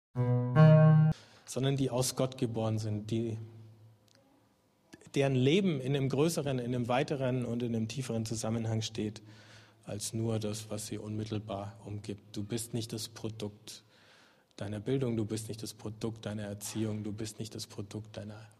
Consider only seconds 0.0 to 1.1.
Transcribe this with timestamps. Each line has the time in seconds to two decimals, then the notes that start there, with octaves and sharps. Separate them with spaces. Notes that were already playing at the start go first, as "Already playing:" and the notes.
0.16 B2
0.56 D#3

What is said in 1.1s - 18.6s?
sondern die aus Gott geboren sind, die deren Leben in einem größeren, in einem weiteren und in einem tieferen Zusammenhang steht als nur das, was sie unmittelbar umgibt. Du bist nicht das Produkt deiner Bildung, du bist nicht das Produkt deiner Erziehung, du bist nicht das Produkt deiner